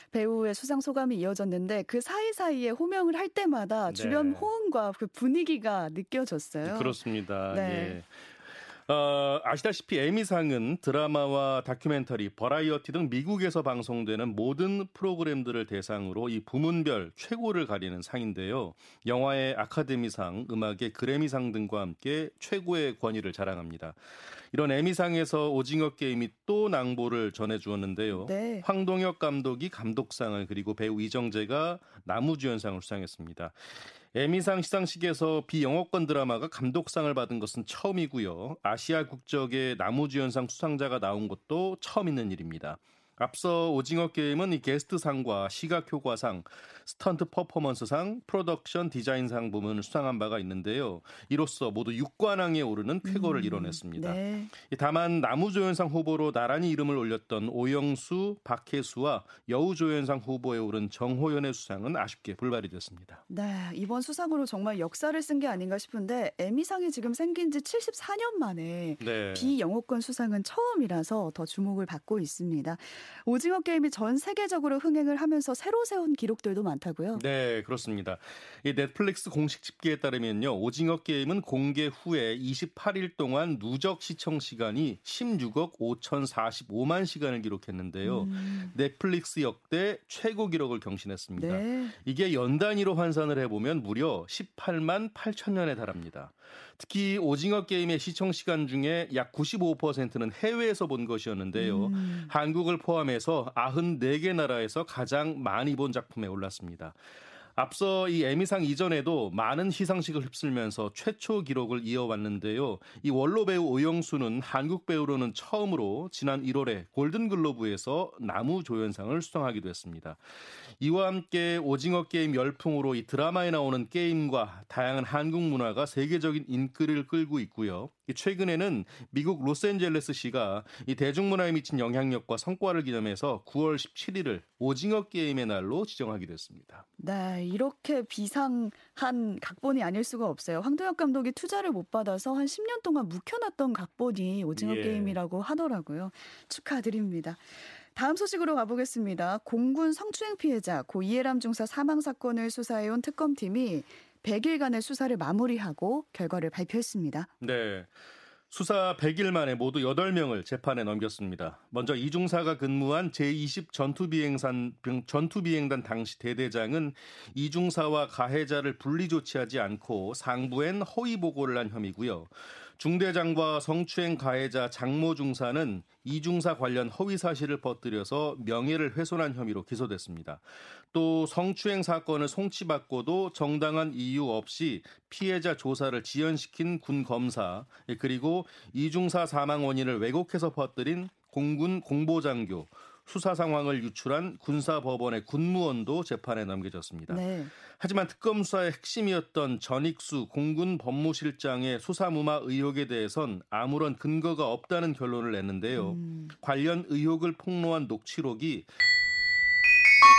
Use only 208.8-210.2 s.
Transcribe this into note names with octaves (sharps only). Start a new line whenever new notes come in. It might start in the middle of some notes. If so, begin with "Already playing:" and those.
Already playing: B6
D#7
C#7
C#6